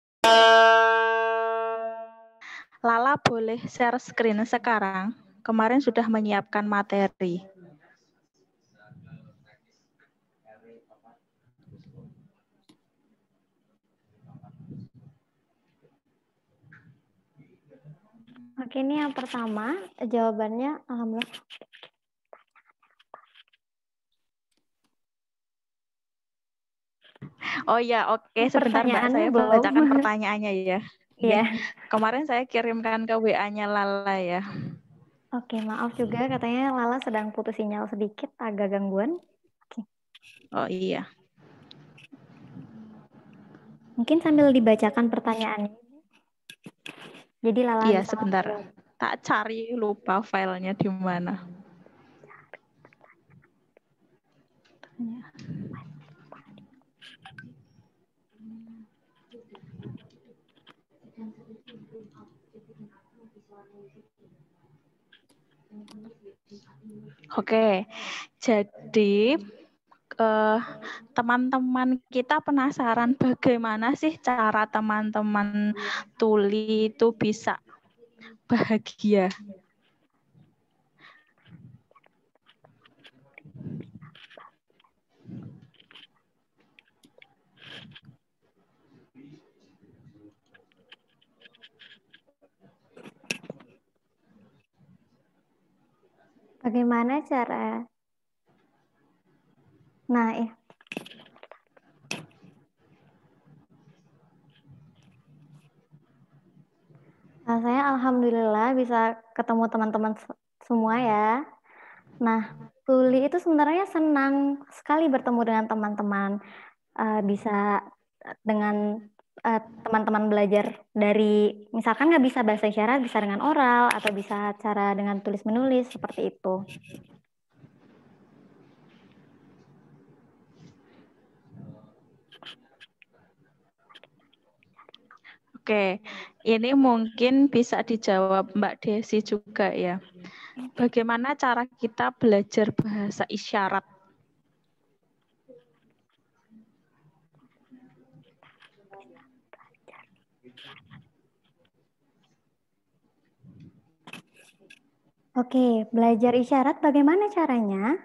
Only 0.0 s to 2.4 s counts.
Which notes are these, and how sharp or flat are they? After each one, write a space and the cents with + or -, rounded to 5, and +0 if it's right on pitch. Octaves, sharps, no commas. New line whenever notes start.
A3 +45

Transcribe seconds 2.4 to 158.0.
Lala boleh share screen sekarang. Kemarin sudah menyiapkan materi. Oke, ini yang pertama jawabannya alhamdulillah. Oh ya, oke. Okay. Sebentar Mbak, saya belum. bacakan pertanyaannya ya. Iya. Kemarin saya kirimkan ke WA-nya Lala ya. Oke, maaf juga katanya Lala sedang putus sinyal sedikit, agak gangguan. Oke. Oh iya. Mungkin sambil dibacakan pertanyaannya. Jadi Lala Iya, sebentar. Tak cari lupa filenya di mana. Oke, jadi eh, teman-teman kita penasaran bagaimana sih cara teman-teman tuli itu bisa bahagia. Bagaimana cara Nah, ya. Nah, saya alhamdulillah bisa ketemu teman-teman semua ya. Nah, Tuli itu sebenarnya senang sekali bertemu dengan teman-teman. Uh, bisa dengan teman-teman uh, belajar dari misalkan nggak bisa bahasa isyarat bisa dengan oral atau bisa cara dengan tulis menulis seperti itu. Oke, ini mungkin bisa dijawab Mbak Desi juga ya. Bagaimana cara kita belajar bahasa isyarat? Oke, belajar isyarat bagaimana caranya?